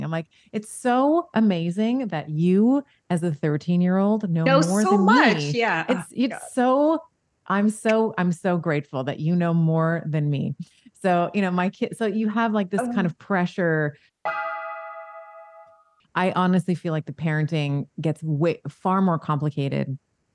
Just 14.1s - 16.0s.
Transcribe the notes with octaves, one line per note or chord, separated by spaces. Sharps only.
E5 G#5 D6 D#6 F6 G6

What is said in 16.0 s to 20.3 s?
I honestly feel like the parenting gets way far more complicated